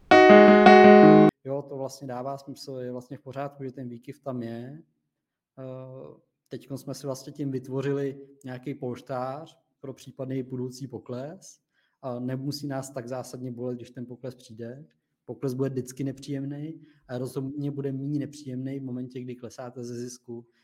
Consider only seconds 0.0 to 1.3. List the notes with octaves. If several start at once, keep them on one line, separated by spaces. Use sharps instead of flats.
D#4 F#4
G#3
G#3
G#3 F#4
G#3
D#3